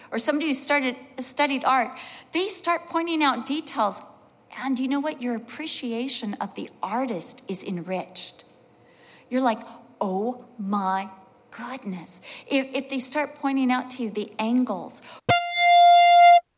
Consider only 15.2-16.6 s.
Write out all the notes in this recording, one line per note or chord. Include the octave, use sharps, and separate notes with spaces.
F5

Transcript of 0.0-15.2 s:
or somebody who started, studied art, they start pointing out details. And you know what? Your appreciation of the artist is enriched. You're like, oh my goodness. If, if they start pointing out to you the angles